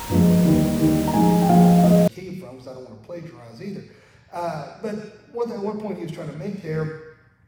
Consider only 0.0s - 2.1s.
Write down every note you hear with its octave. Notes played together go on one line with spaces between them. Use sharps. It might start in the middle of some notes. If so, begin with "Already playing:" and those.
Already playing: A#5
G2 F3 G#3
D#2 D#3 G3
D#2 D#3 G3
A#5
G#2 F3 G#3 G#5
G5
G#2 F3 G#3 F5
F5
F3 G#3 D#5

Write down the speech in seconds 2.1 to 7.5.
came from, because I don't want to plagiarize either. Uh, but one, thing, one point he was trying to make there